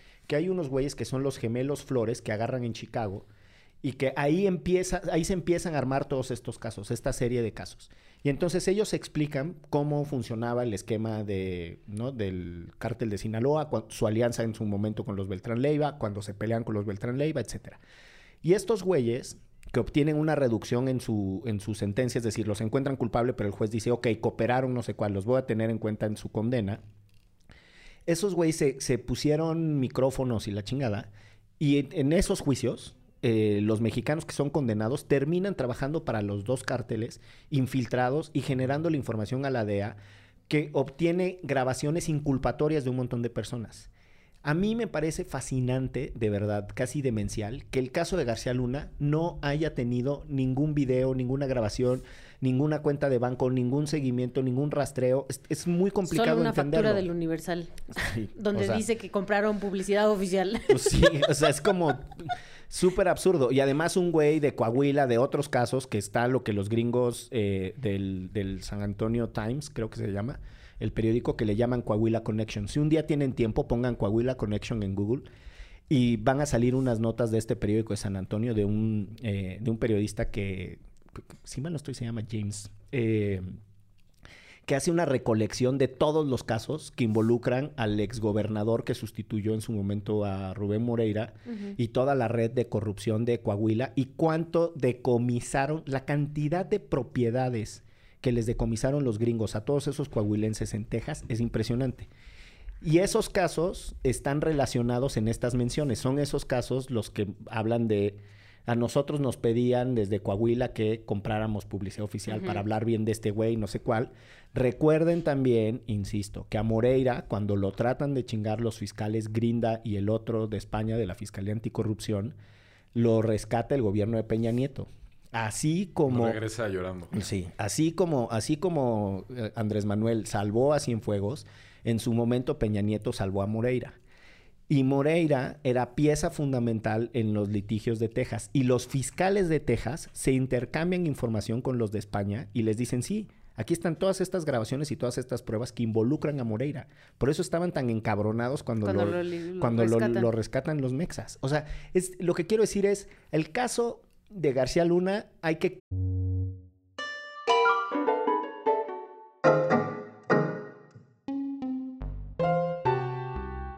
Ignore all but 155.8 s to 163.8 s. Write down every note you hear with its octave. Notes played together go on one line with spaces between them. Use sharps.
F#2
D5
G4 A#4 F5 B5 F#7
D6 F6
D4 F#4 B4 C#5
A4 B4 D#5 F5
D#4 G#4 A4 B5
C#5
G#4 A4 D5 E5
F#4
C4 D#4 F4 G#4 A4 E5
A1 G#3 B3 D4
F2 B2 D3 G#3 D#4
C#4
C4
G1
E3 C5 F5
C3 F#4 G4 A5
C2